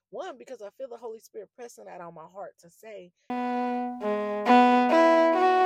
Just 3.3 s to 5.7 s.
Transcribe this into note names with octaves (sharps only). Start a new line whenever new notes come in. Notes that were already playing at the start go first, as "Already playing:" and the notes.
Already playing: B3
G#3
B3
E4
F#4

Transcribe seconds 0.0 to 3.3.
One, because I feel the Holy Spirit pressing that on my heart to say.